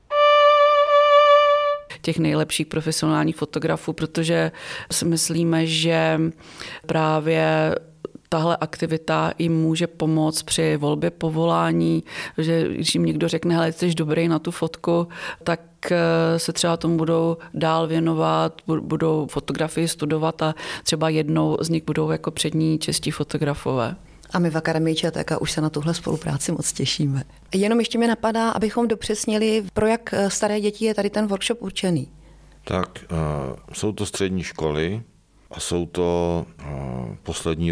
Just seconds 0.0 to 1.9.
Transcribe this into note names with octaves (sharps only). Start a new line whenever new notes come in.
D5
D5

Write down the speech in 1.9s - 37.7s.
těch nejlepších profesionálních fotografů, protože si myslíme, že právě tahle aktivita jim může pomoct při volbě povolání, že když jim někdo řekne, hele, jsi dobrý na tu fotku, tak eh, se třeba tomu budou dál věnovat, budou fotografii studovat a třeba jednou z nich budou jako přední čestí fotografové. A my v Akademii ČTK už se na tuhle spolupráci moc těšíme. Jenom ještě mi napadá, abychom dopřesnili, pro jak eh, staré děti je tady ten workshop určený. Tak, uh, jsou to střední školy, a jsou to poslední